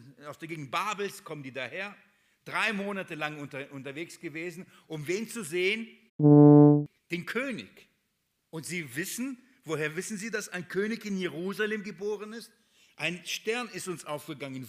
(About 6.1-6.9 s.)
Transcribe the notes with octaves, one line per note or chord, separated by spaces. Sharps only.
D3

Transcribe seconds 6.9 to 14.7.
Den König. Und sie wissen, woher wissen sie, dass ein König in Jerusalem geboren ist? Ein Stern ist uns aufgegangen.